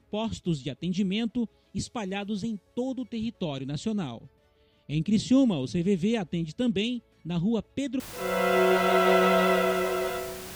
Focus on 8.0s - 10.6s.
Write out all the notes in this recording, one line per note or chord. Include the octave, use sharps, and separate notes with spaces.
F#3 B4 C5 E5 F5